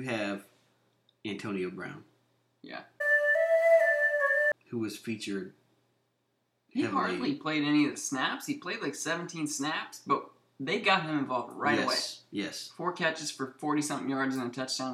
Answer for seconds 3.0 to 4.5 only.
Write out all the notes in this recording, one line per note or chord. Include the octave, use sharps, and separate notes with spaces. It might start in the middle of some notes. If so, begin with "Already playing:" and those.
Already playing: D5
E5
D5
C#5
D5